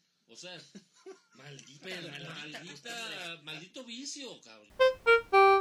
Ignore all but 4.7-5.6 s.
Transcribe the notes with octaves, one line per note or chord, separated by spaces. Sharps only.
C5
A#4
G4